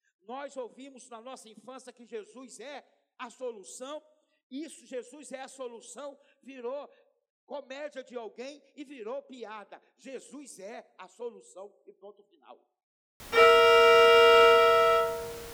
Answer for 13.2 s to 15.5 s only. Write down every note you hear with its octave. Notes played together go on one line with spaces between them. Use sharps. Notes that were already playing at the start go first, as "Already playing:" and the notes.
A#4 E5